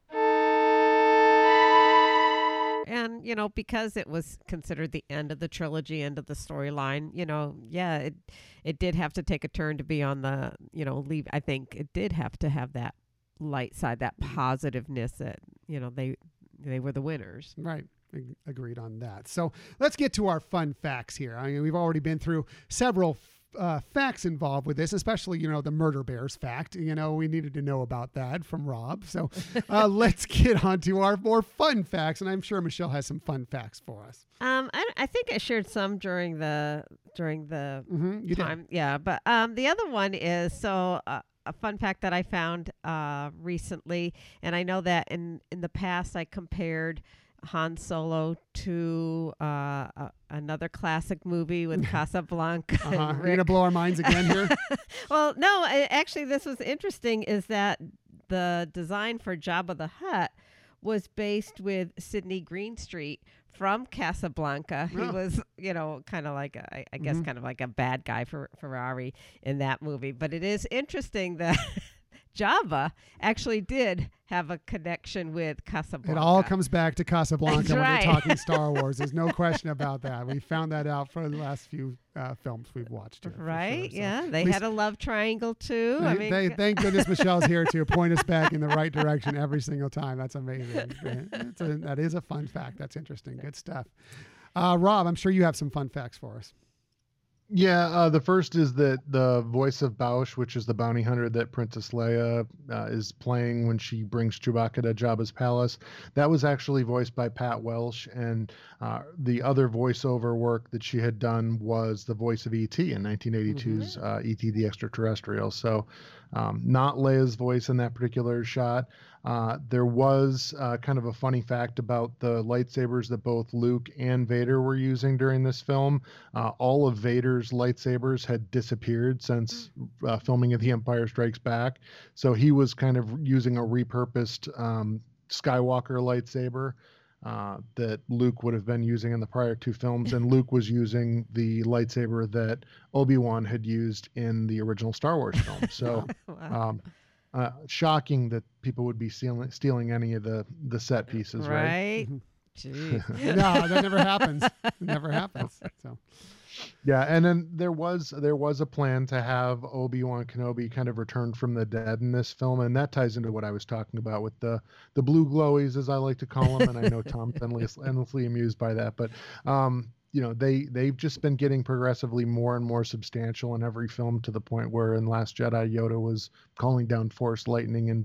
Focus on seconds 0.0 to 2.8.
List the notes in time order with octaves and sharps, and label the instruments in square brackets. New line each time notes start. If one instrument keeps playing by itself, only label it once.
[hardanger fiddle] D#4 A4
[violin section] B5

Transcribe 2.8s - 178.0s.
And, you know, because it was considered the end of the trilogy, end of the storyline, you know, yeah, it, it did have to take a turn to be on the, you know, leave. I think it did have to have that light side, that positiveness that, you know, they they were the winners. Right. Agreed on that. So let's get to our fun facts here. I mean, we've already been through several uh, facts involved with this, especially you know the murder bears fact. You know we needed to know about that from Rob. So uh, let's get on to our more fun facts, and I'm sure Michelle has some fun facts for us. Um, I, I think I shared some during the during the mm-hmm, time. Did. Yeah, but um, the other one is so. Uh, a fun fact that I found uh, recently, and I know that in in the past I compared Han Solo to uh, another classic movie with Casablanca. uh-huh. You're gonna blow our minds again here. well, no, actually, this was interesting. Is that the design for Jabba the Hutt was based with Sidney Greenstreet from Casablanca. He was, you know, kind of like a, I guess, mm-hmm. kind of like a bad guy for Ferrari in that movie. But it is interesting that. Jabba actually did have a connection with Casablanca. It all comes back to Casablanca when we're talking Star Wars. There's no question about that. We found that out for the last few uh, films we've watched. Here, right? Sure. So yeah. They had a love triangle too. They, I mean, they, thank goodness Michelle's here to point us back in the right direction every single time. That's amazing. A, that is a fun fact. That's interesting. Good stuff. Uh, Rob, I'm sure you have some fun facts for us. Yeah, uh, the first is that the voice of Boushh, which is the bounty hunter that Princess Leia uh, is playing when she brings Chewbacca to Jabba's palace, that was actually voiced by Pat Welsh, and uh, the other voiceover work that she had done was the voice of ET in 1982's mm-hmm. Uh, ET the Extraterrestrial. So, um, not Leia's voice in that particular shot. Uh, there was uh, kind of a funny fact about the lightsabers that both Luke and Vader were using during this film. all of Vader's Vader's lightsabers had disappeared since uh, filming of The Empire Strikes Back. So he was kind of using a repurposed um, Skywalker lightsaber. Uh, that Luke would have been using in the prior two films, and Luke was using the lightsaber that Obi Wan had used in the original Star Wars film. So, wow. um, uh, shocking that people would be stealing, stealing any of the the set pieces, right? Right. no, that never happens. It never happens. So. Yeah, and then there was there was a plan to have Obi Wan Kenobi kind of return from the dead in this film, and that ties into what I was talking about with the the blue glowies, as I like to call them. And I know Tom's endlessly, endlessly amused by that, but um, you know they they've just been getting progressively more and more substantial in every film to the point where in Last Jedi Yoda was calling down force lightning and